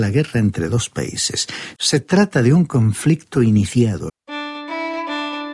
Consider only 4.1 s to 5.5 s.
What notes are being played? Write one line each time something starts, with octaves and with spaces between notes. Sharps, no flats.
D4
E4
D4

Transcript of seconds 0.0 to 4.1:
la guerra entre dos países. Se trata de un conflicto iniciado